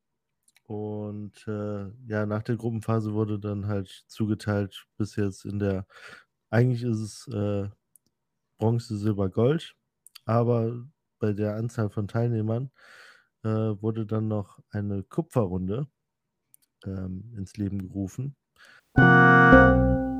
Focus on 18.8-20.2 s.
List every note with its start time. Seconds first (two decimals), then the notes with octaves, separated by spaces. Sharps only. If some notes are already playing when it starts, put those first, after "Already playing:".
18.98 C3 F3 A#3 F#5
19.52 B1 C4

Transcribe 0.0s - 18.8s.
Und äh, ja, nach der Gruppenphase wurde dann halt zugeteilt, bis jetzt in der, eigentlich ist es äh, Bronze, Silber, Gold, aber bei der Anzahl von Teilnehmern äh, wurde dann noch eine Kupferrunde ähm, ins Leben gerufen,